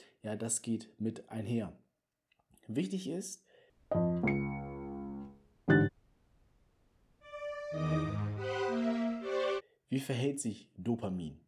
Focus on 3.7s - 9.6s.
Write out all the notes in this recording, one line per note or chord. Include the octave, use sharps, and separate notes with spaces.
F2 D#5
C#2 C#7
A1 G#2 D3 G4 F#6 A6
D5
E2 D#3 D#5 D6 D#6
G#2
G4 C5 F#5 B5 D#6 F#6
A#3 E5
G4 C5 D5 C#6 D6 F#6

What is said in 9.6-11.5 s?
wie verhält sich Dopamin?